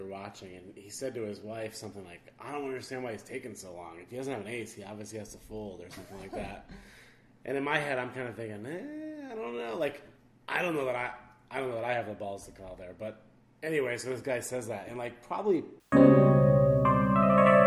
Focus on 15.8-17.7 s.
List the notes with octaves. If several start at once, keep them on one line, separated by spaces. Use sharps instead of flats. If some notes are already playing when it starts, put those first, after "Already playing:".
C#2 B2 G3 C4 C#5 D#5
C5 D5
E5
D#5
D5
C#5 D#5
D5 E5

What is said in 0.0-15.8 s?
were watching, and he said to his wife something like, I don't understand why he's taking so long. If he doesn't have an ace, he obviously has to fold or something like that. And in my head, I'm kind of thinking, eh, I don't know. Like, I don't know that I, I don't know that I have the balls to call there. But anyway, so this guy says that, and like probably